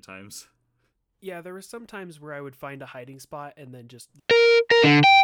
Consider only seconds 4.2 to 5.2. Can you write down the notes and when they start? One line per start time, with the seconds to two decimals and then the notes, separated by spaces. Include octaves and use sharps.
4.31 A#4
4.71 A#4
4.83 D3
5.04 G5